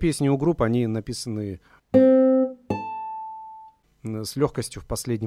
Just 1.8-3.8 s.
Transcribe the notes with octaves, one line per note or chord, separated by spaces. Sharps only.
C4
A5